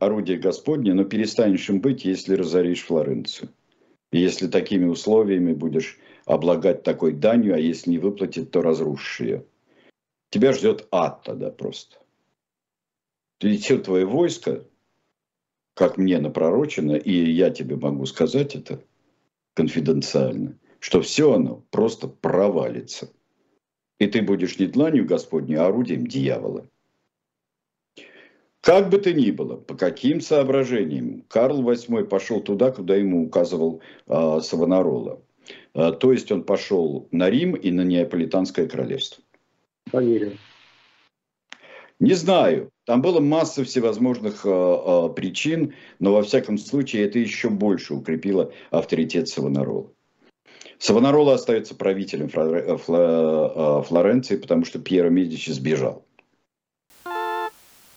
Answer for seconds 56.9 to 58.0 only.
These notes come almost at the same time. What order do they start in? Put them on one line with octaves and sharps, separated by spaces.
F4 A5 A4